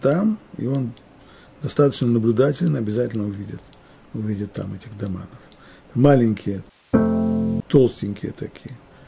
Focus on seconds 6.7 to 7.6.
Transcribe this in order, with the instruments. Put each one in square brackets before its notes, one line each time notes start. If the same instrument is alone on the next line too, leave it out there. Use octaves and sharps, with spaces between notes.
[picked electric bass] F1 F2 C3 A3 C4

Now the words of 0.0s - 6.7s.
там, и он достаточно наблюдательно, обязательно увидит, увидит там этих доманов. Маленькие,